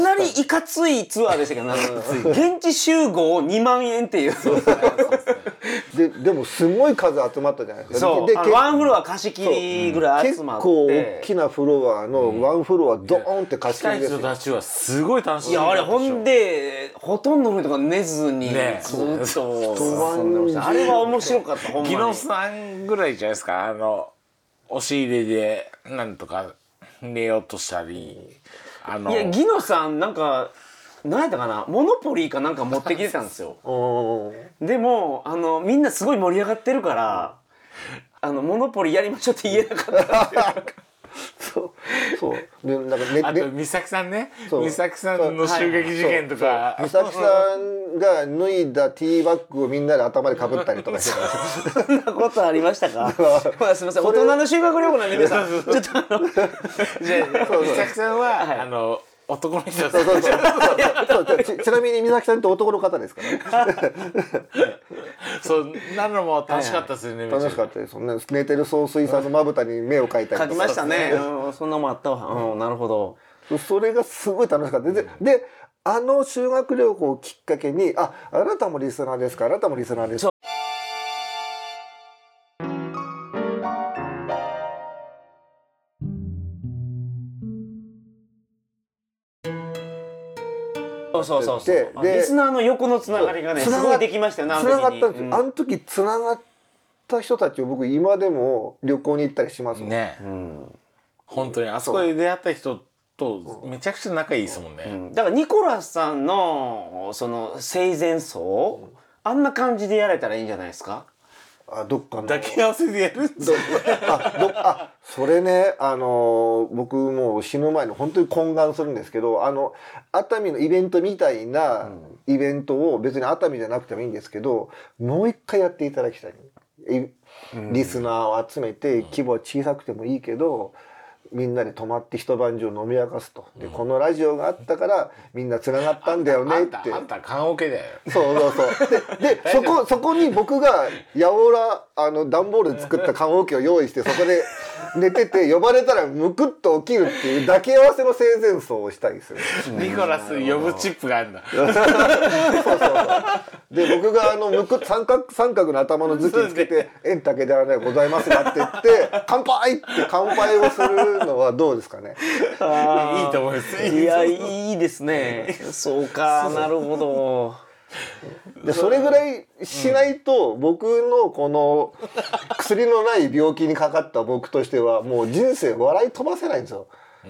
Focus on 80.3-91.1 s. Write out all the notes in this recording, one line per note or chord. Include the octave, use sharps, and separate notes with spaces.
A4 F5 F#5 A5 D6 F#6
E3 F#3 C#4
C#6 D#6
G3 A3 A#3 D4 A#4 D5
F5 F#5 A#5 C#6 D6
E2 C#3 F4 A6 E7
C5 D5 D#5 F5 G5 A#5
D3 F#3 G3
F2
B2
A3
E3
E5
A#4
D4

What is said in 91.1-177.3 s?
そうそうそうそう。リスナーの横のつながりがねすごいできましたよねあつなの時に。がったんです。よ。うん。あの時つながった人たちを僕今でも旅行に行ったりしますもん。ね、本当にあそこ。で出会った人とめちゃくちゃ仲いいですもんね、だからニコラスさんのその生前葬あんな感じでやれたらいいんじゃないですか？あ、どっかの。抱き合わせでやるんですよあ、どあ、それね、あのー僕もう死ぬ前に本当に懇願するんですけど、あの、熱海のイベントみたいなイベントを別に熱海じゃなくてもいいんですけど、もう一回やっていただきたい。いリスナーを集めて、規模は小さくてもいいけど、みんなで泊まって一晩中飲み明かすと。で、このラジオがあったから、みんな繋がったんだよねって。あんたあんた棺桶だよそうそうそう。で、 で、そこ、そこに僕が、やおら、あの、段ボールで作った棺桶を用意して、そこで寝てて、呼ばれたらむくっと起きるっていう抱き合わせの生前葬をしたりする。ニコラス呼ぶチップがあるんだ そうそうそう。で、僕があの、むく、三角、三角の頭の頭巾つけて、円竹ではないございますがって言って、乾杯って乾杯をするのはどうですかね？いいと思います。いやいいですね。そうか。なるほど。で、それぐらいしないと、僕のこの薬のない病気にかかった僕としては、もう人生笑い飛ばせないんですよ。